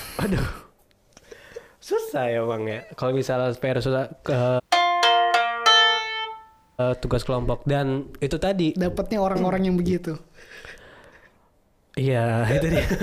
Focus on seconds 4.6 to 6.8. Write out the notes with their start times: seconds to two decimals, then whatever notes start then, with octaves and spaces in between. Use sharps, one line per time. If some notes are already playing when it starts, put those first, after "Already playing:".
4.72 F4
5.03 A#3
5.34 A#3
5.66 A4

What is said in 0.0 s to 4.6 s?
Aduh. Susah ya bang ya. Kalau misalnya PR susah ke